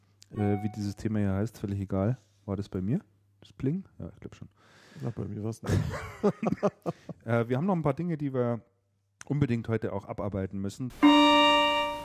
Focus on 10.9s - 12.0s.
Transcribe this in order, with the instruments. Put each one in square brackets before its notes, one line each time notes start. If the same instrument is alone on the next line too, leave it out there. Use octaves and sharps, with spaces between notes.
[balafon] D4 [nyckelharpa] D5 A#5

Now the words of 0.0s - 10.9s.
äh, wie dieses Thema hier heißt. Völlig egal. War das bei mir? Das Bling? Ja, ich glaube schon. Na, bei mir war es nicht. äh, wir haben noch ein paar Dinge, die wir unbedingt heute auch abarbeiten müssen.